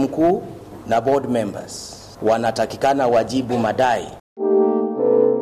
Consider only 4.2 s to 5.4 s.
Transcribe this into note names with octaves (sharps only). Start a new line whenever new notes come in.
A3 A#3 D#4 G4
C3 A#3 D4 A4 B4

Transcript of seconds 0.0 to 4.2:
mkuu na board members wanatakikana wajibu madai